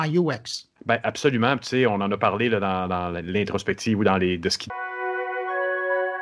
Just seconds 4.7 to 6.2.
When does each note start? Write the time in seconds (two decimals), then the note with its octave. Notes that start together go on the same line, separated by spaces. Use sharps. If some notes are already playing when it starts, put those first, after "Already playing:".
Already playing: F#4 B4
5.46 F#4 C#5 C#6
5.61 B5
5.75 C#6
5.89 B5